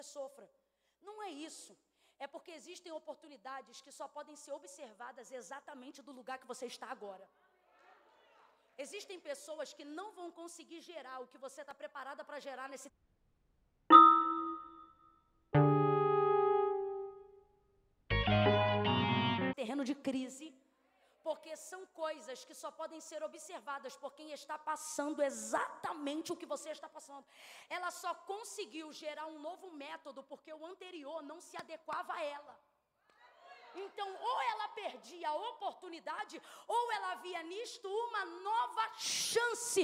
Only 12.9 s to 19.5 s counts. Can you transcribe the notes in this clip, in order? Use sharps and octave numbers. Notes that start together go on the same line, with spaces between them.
E4 D#6 E6
D3 G4 G#4
G#1 A#4 C#5
G#2 C5 D#5 F5 F#5
G#3 B4
F#2 B2 A#3 A#5
C2 B2
F#3 C4